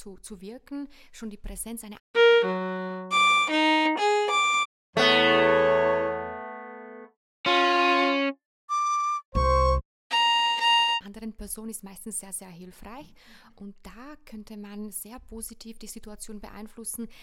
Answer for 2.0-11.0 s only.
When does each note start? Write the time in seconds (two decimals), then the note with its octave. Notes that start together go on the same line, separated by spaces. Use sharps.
2.16 A#4
2.47 F#3
3.10 D6
3.49 D#4
3.97 G#4
4.29 D6
4.97 E2 A3 B3 C#5
7.46 C#4 F4
8.70 D6
9.35 C2 C5 C#6
10.11 A#5
10.60 A#5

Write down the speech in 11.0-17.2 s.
anderen Person ist meistens sehr, sehr hilfreich. Und da könnte man sehr positiv die Situation beeinflussen,